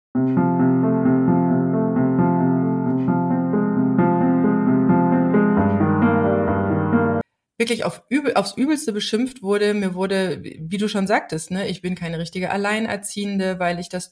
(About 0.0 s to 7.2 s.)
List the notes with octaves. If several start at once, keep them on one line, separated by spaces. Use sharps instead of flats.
C3
F3
C3
A3
C3
F3
C3
A3
C3
F3
C3
A3
C3
F3
C4
G#3
C3
F3
C4
G#3
C3
F3
C4
G#3
G2
D#3
A#3
G3
G2
D#3
A#3